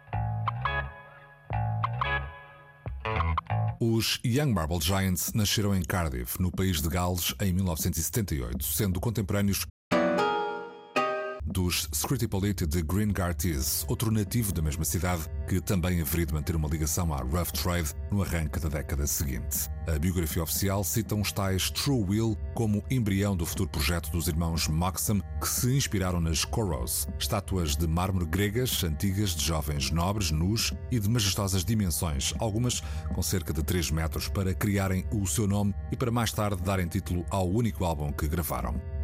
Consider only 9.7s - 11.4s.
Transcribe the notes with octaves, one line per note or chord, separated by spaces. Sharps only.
F2 F#3 B3 E4 D5
G#4 A#4
G4 C#5 D#5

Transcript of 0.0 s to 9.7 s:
Os Young Marble Giants nasceram em Cardiff, no país de Gales, em 1978, sendo contemporâneos